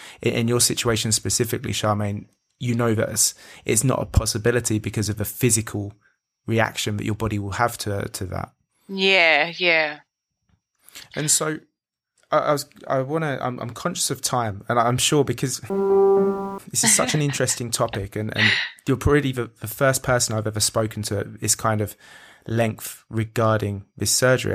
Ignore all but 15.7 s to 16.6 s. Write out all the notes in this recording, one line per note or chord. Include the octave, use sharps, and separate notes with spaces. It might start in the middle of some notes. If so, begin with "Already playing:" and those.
Already playing: G3
G4
G3